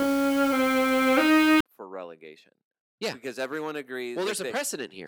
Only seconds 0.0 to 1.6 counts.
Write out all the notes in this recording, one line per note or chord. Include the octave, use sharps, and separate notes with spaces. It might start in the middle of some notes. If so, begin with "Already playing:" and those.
Already playing: C#4
C4
D#4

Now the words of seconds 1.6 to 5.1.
for relegation. Yeah. Because everyone agrees. well, there's a precedent here.